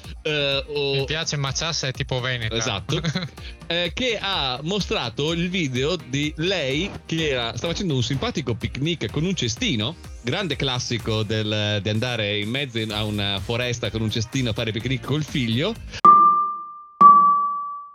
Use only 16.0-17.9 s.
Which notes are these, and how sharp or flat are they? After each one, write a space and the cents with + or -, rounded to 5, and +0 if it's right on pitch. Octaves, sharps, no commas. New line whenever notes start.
D6 +20
D6 -30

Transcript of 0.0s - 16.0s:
Uh, o... Mi piace Machas, è tipo Veneto. Esatto. che ha mostrato il video di lei che era, stava facendo un simpatico picnic con un cestino grande classico del, di andare in mezzo a una foresta con un cestino a fare picnic col figlio